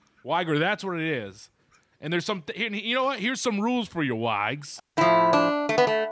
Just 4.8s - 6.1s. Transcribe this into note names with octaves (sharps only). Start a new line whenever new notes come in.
A2 F3 E4
D4
A3
B3
A3